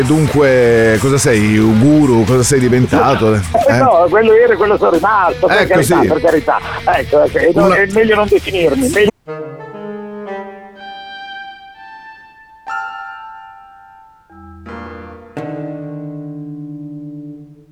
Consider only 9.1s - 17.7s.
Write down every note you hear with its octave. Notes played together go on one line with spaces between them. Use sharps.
D#3
C#3
A4
G#3
G3
G5
A5
G5 A5 E6 F6
E2 G3 E6
G2 A#2 A#3
A5 C#6 D#6
A#3
D3 D#3